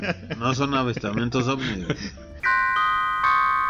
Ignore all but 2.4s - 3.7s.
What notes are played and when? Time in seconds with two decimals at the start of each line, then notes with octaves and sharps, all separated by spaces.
2.43 C6 F#6 G6 A#6 B6 D7
2.76 D#6 G7
3.24 C6 C#6 D#6 G6 A6 C#7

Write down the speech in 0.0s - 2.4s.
No son avistamientos ovnis, güey.